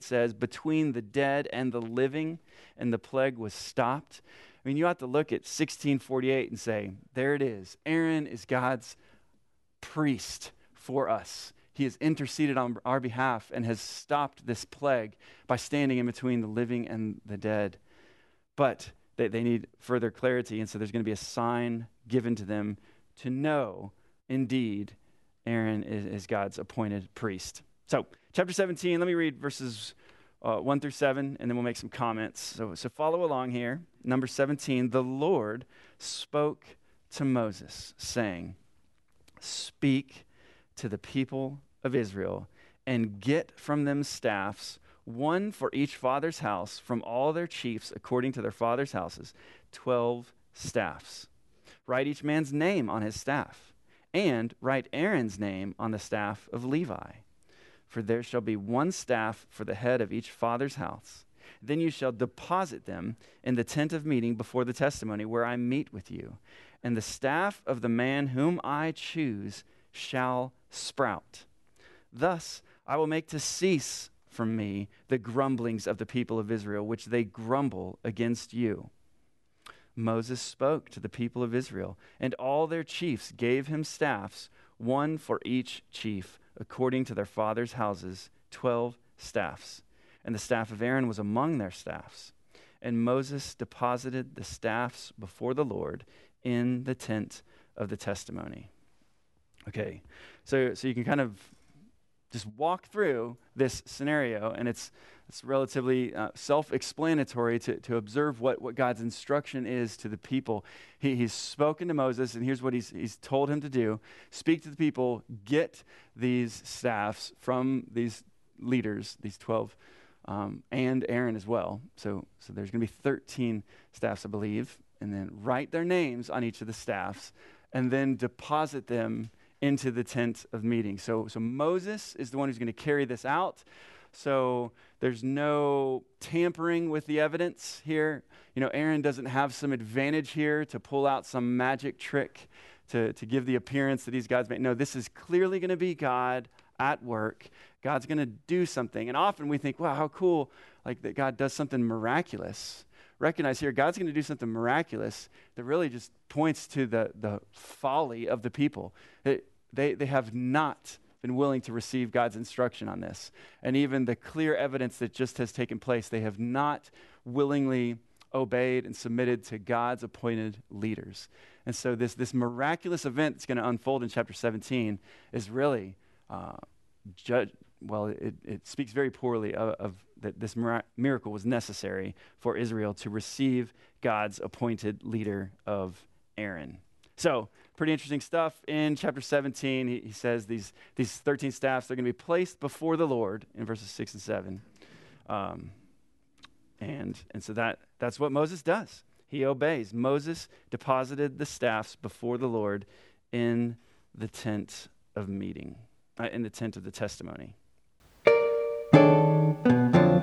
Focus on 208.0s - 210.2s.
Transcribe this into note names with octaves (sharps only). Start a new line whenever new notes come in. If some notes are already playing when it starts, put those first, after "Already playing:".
A#4 D5
D#3 D4 G#4 A4 C#5 D5
B2 B3
F2 D3 F3 F#3 D4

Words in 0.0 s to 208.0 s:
says, between the dead and the living, and the plague was stopped. I mean, you have to look at 1648 and say, there it is. Aaron is God's priest for us. He has interceded on our behalf and has stopped this plague by standing in between the living and the dead. But they, they need further clarity, and so there's going to be a sign given to them to know indeed Aaron is, is God's appointed priest. So, chapter 17, let me read verses uh, 1 through 7, and then we'll make some comments. So, so, follow along here. Number 17, the Lord spoke to Moses, saying, Speak to the people of Israel and get from them staffs, one for each father's house, from all their chiefs according to their father's houses, 12 staffs. Write each man's name on his staff and write Aaron's name on the staff of Levi. For there shall be one staff for the head of each father's house. Then you shall deposit them in the tent of meeting before the testimony where I meet with you. And the staff of the man whom I choose shall sprout. Thus I will make to cease from me the grumblings of the people of Israel, which they grumble against you. Moses spoke to the people of Israel, and all their chiefs gave him staffs, one for each chief, according to their fathers' houses, twelve staffs. And the staff of Aaron was among their staffs. And Moses deposited the staffs before the Lord in the tent of the testimony. Okay, so, so you can kind of just walk through this scenario, and it's, it's relatively uh, self explanatory to, to observe what, what God's instruction is to the people. He, he's spoken to Moses, and here's what he's, he's told him to do speak to the people, get these staffs from these leaders, these 12, um, and Aaron as well. So, so there's going to be 13 staffs, I believe, and then write their names on each of the staffs, and then deposit them into the tent of meeting. So, so Moses is the one who's going to carry this out. So there's no tampering with the evidence here. You know, Aaron doesn't have some advantage here to pull out some magic trick to, to give the appearance that he's God's made. No, this is clearly going to be God at work. God's going to do something. And often we think, wow, how cool, like that God does something miraculous recognize here God's going to do something miraculous that really just points to the, the folly of the people. It, they, they have not been willing to receive God's instruction on this. And even the clear evidence that just has taken place, they have not willingly obeyed and submitted to God's appointed leaders. And so, this, this miraculous event that's going to unfold in chapter 17 is really uh, well, it, it speaks very poorly of, of that this miracle was necessary for Israel to receive God's appointed leader of Aaron. So, pretty interesting stuff. In chapter 17, he, he says these, these 13 staffs, they're going to be placed before the Lord in verses 6 and 7. Um, and, and so that, that's what Moses does. He obeys. Moses deposited the staffs before the Lord in the tent of meeting, uh, in the tent of the testimony.